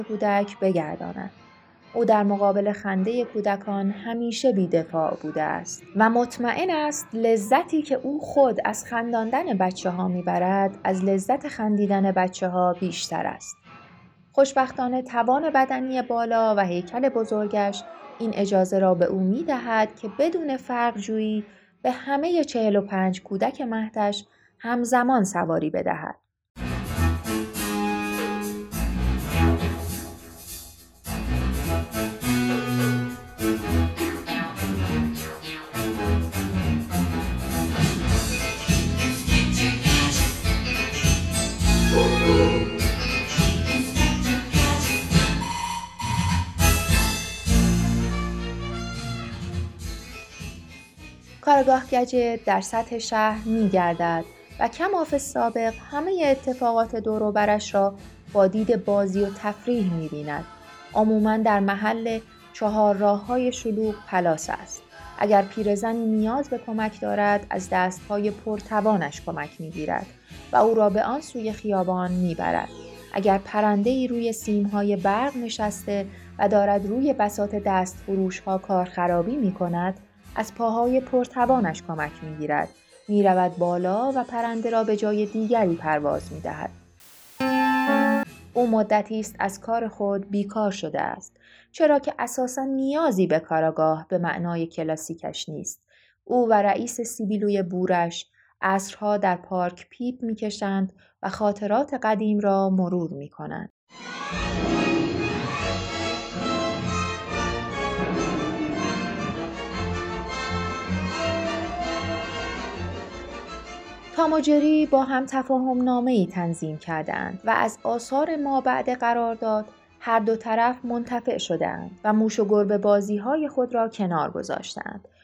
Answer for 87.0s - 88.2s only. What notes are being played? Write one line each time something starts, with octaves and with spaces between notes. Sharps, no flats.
C4 A5
A3 C#4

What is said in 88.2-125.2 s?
او مدتی است از کار خود بیکار شده است چرا که اساسا نیازی به کاراگاه به معنای کلاسیکش نیست او و رئیس سیبیلوی بورش عصرها در پارک پیپ می‌کشند و خاطرات قدیم را مرور می کنند. تام و جری با هم تفاهم نامه ای تنظیم کردند و از آثار ما بعد قرارداد هر دو طرف منتفع شدند و موش و گربه بازی های خود را کنار گذاشتند